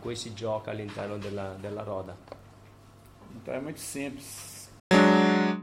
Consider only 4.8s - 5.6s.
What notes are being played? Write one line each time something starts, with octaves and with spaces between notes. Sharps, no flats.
F#3 G#3 D4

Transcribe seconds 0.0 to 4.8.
cui si gioca all'interno della, della roda. Então é muito simples